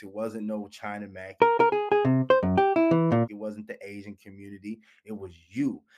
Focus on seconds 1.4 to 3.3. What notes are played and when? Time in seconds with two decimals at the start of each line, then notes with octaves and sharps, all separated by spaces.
1.42 A#4
1.60 A#4
1.72 G#4
1.92 G#4
2.05 C3
2.30 C5
2.43 F#2
2.58 G4
2.76 E4
2.91 E3
3.12 A#2